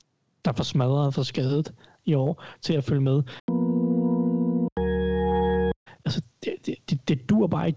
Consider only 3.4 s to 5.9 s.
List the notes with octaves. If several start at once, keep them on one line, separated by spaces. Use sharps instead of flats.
F3 A#3 B3
D2 F#3 A#4 G#5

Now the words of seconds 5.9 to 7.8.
Altså, det, det, det, det dur bare ikke.